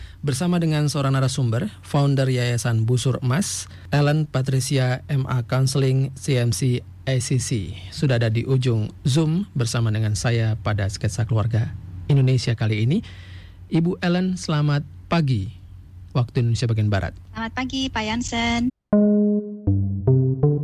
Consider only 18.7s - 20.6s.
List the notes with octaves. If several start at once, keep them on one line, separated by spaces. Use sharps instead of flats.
G#3
G2
C3
D3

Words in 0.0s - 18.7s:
Bersama dengan seorang narasumber, founder Yayasan Busur Emas, Ellen Patricia MA Counseling CMC ACC sudah ada di ujung Zoom bersama dengan saya pada sketsa keluarga Indonesia kali ini. Ibu Ellen, selamat pagi waktu Indonesia bagian Barat. Selamat pagi Pak Yansen.